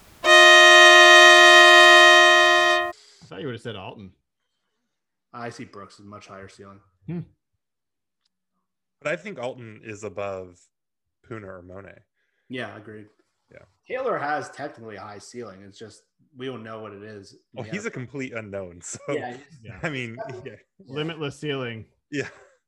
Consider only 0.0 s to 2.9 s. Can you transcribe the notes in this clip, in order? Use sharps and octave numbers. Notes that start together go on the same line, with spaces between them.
F4 D#5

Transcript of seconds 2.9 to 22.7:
I thought you would have said Alton. I see Brooks is much higher ceiling. Hmm. but I think Alton is above Poona or Mone. Yeah, agreed. Yeah. Taylor has technically a high ceiling. It's just we don't know what it is. Well, We he's a complete unknown. So yeah, Yeah. I mean, yeah, Limitless ceiling. yeah.